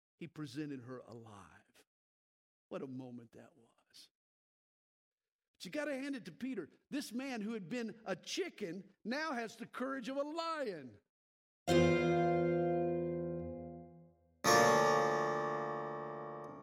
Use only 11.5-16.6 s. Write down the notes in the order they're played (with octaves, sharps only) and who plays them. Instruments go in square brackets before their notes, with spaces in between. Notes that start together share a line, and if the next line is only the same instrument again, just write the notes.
[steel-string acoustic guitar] E2 F4 C5 F5
[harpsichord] D2 F3 A#3 C#5 C#6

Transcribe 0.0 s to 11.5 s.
he presented her alive. What a moment that was. You got to hand it to Peter. This man who had been a chicken now has the courage of a lion.